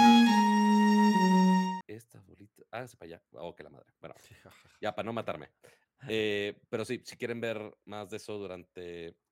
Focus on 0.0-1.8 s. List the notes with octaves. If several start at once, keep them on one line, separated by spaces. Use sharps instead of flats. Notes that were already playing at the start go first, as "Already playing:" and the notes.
Already playing: A#3 G#5
G#3 A#5
F#3